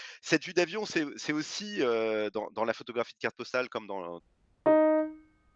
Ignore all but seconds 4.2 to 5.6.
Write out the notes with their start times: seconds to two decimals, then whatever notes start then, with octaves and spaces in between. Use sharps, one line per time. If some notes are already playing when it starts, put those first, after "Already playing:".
4.66 D#4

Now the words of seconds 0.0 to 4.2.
Cette vue d'avion, c'est aussi, heu, dans dans la photographie de carte postale comme dans